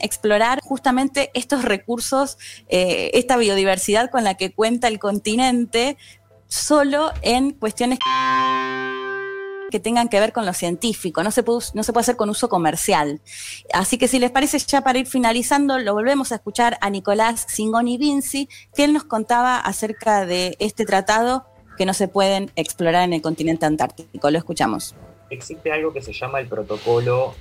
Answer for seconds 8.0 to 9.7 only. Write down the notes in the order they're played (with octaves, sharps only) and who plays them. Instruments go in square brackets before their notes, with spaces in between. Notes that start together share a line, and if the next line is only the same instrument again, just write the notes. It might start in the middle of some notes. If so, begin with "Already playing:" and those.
[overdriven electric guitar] G4 C6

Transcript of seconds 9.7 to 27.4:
que tengan que ver con lo científico, no se, puede, hacer con uso comercial. Así que si les parece, ya para ir finalizando, lo volvemos a escuchar a Nicolás Singoni Vinci, que él nos contaba acerca de este tratado que no se pueden explorar en el continente antártico. Lo escuchamos. Existe algo que se llama el protocolo